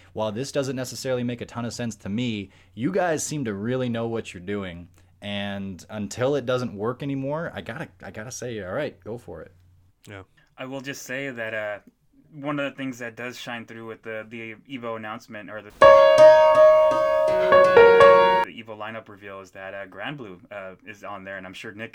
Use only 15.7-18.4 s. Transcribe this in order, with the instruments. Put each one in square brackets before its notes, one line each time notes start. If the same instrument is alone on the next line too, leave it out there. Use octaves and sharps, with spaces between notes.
[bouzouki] D#4 [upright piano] C#5
[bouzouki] D#4
D#4
D#4
F#3
[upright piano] C#5
[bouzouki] F#3
[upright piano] A#4
[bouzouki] F#3 [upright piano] C#5